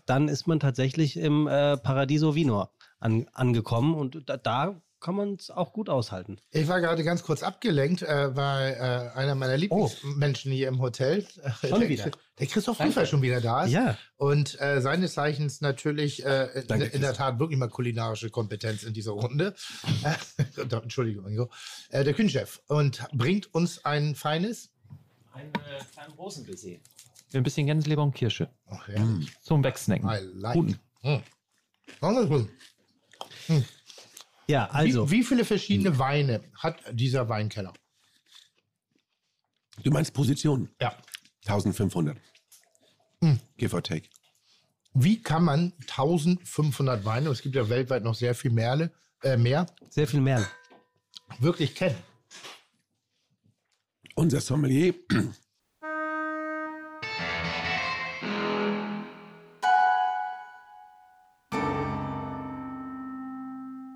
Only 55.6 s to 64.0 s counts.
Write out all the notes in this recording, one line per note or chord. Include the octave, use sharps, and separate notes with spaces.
D#4
A4
E2
B3 A4
E4 F#4
C5
E2 G#3
F#5 G#5 B5
C#2 F#2 D3 C4 D#4 A4 D6